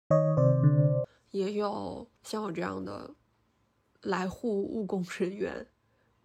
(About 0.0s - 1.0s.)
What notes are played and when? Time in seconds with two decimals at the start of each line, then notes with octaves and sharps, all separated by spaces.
0.11 D#3 C#5 D#5
0.37 C3 C5 D5
0.64 D3